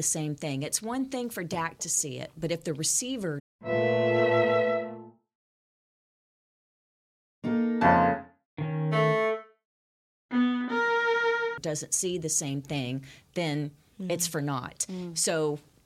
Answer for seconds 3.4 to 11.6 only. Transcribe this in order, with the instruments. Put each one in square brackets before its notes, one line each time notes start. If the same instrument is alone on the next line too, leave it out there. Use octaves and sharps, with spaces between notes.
[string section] A#2 A3 [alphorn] B4 [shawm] E5
[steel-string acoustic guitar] A#3 D#4 A4
[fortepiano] F2 A5 [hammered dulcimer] C#3 G#3
[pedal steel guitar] D#3 C#4
[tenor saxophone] A3
[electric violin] B3
A#4